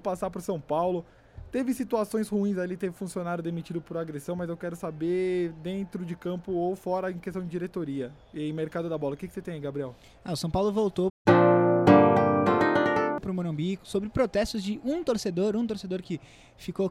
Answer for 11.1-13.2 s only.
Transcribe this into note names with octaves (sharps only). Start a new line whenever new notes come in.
A#2 F3 C4 D4
G2 D3 G3 A#3
G4
D3 A3 C4 F4
D#4
D4
A#4
A4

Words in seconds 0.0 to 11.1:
passar pro São Paulo. Teve situações ruins ali, teve funcionário demitido por agressão, mas eu quero saber dentro de campo ou fora em questão de diretoria e mercado da bola. O que, que você tem, Gabriel? Ah, o São Paulo voltou